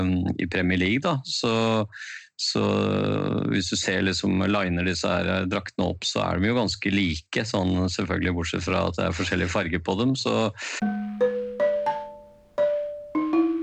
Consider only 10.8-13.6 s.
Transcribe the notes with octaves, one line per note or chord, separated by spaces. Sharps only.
G#3
B4
D5
A5
D5
D#4
E4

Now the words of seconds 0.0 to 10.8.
i Premier League, da. Så, så hvis du ser liksom liner disse her draktene opp, så er de jo ganske like. sånn selvfølgelig Bortsett fra at det er forskjellig farge på dem, så,